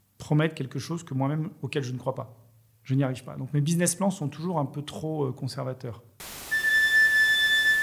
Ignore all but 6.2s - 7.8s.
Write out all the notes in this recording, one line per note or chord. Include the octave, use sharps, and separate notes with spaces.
A6
A6
A6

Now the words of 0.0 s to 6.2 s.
promettre quelque chose que moi-même auquel je ne crois pas. Je n'y arrive pas. Donc mes business plans sont toujours un peu trop euh, conservateurs.